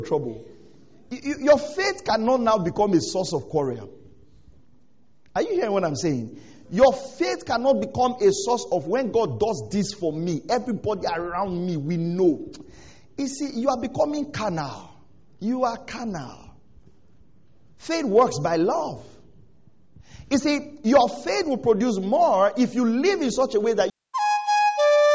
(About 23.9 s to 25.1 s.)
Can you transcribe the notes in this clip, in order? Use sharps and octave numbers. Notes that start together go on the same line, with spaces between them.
C6
G#5
G#5
D5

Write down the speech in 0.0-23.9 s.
trouble? Your faith cannot now become a source of quarrel. Are you hearing what I'm saying? Your faith cannot become a source of when God does this for me, everybody around me, we know. You see, you are becoming carnal. You are carnal. Faith works by love. You see, your faith will produce more if you live in such a way that,